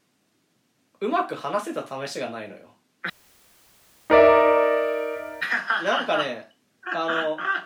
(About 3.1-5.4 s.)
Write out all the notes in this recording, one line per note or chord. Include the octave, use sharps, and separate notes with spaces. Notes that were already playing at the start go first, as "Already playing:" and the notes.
D#4 A#4 D5 E5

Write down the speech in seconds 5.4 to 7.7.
なんかねあの